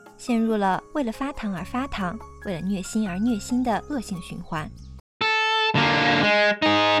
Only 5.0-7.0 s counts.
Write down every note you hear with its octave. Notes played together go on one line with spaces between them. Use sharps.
A4
D3 A#3
G#3
D#4 G#4